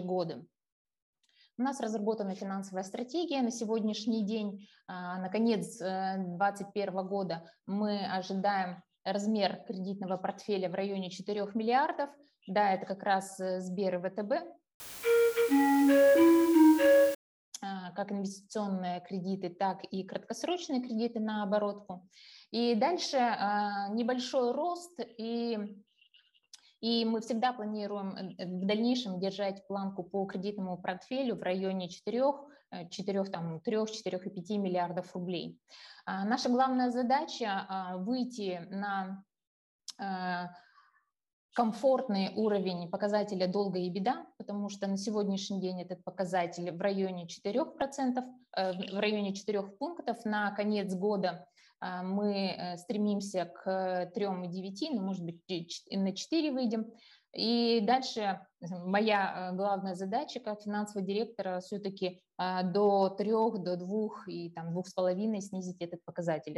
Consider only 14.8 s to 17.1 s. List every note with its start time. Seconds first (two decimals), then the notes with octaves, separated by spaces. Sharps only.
15.04 A#4
15.36 A#4
15.50 C#4
15.88 C#5
16.17 E4
16.53 D#4
16.78 C#5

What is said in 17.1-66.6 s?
а, как инвестиционные кредиты, так и краткосрочные кредиты на оборотку. И дальше небольшой рост и и мы всегда планируем э, в дальнейшем держать планку по кредитному портфелю в районе 4, 4, там, 3, 4 и 5 миллиардов рублей. А наша главная задача а, выйти на а, комфортный уровень показателя долга и беда, потому что на сегодняшний день этот показатель в районе 4%, э, в районе 4 пунктов. На конец года а, мы э, стремимся к 3,9, ну, может быть, на 4 выйдем. И дальше моя э, главная задача как финансового директора все-таки а, до 3, до 2 и там 2,5 снизить этот показатель.